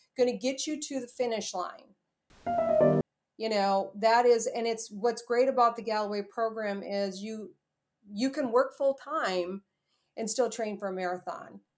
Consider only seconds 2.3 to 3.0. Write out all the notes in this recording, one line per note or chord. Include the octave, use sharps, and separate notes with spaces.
F5
E5
D#5
D#3 G3 B3 D5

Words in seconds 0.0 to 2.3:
going to get you to the finish line.